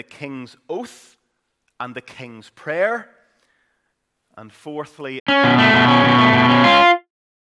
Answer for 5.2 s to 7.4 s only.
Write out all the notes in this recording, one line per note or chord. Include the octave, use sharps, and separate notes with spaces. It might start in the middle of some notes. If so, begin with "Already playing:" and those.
C#4
B2
A3
B2
C#4
B2
A3
B2
C#4
F4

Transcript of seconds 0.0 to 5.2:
king's oath and the king's prayer. And fourthly